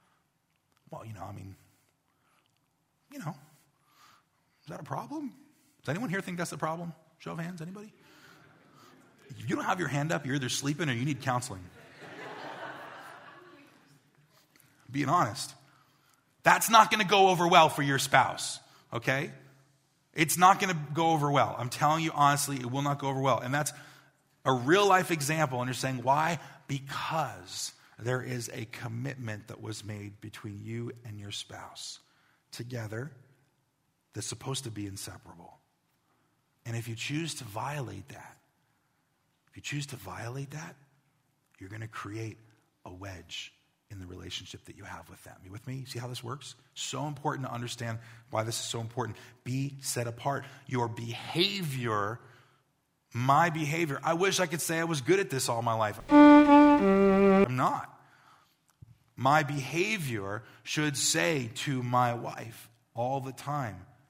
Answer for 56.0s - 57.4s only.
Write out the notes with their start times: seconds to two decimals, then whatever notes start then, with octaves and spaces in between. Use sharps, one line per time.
56.11 D4
56.48 D4
56.84 G3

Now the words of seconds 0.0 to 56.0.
Well, you know, I mean, you know, is that a problem? Does anyone here think that's a problem? Show of hands, anybody? If you don't have your hand up, you're either sleeping or you need counseling. Being honest. That's not going to go over well for your spouse, okay? It's not going to go over well. I'm telling you honestly, it will not go over well. And that's a real life example. And you're saying, why? Because there is a commitment that was made between you and your spouse together that's supposed to be inseparable. And if you choose to violate that, if you choose to violate that, you're going to create a wedge in the relationship that you have with them. You with me? See how this works? So important to understand why this is so important. Be set apart. Your behavior, my behavior, I wish I could say I was good at this all my life.